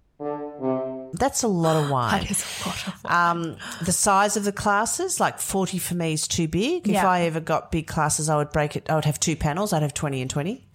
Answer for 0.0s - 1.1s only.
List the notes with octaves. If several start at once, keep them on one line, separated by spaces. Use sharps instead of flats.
D3
C3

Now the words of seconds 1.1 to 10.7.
That's a lot of wine. That is a lot of wine. Um, the size of the classes, like 40 for me is too big. If I ever got big classes, I would break it. I would have two panels. I'd have 20 and 20.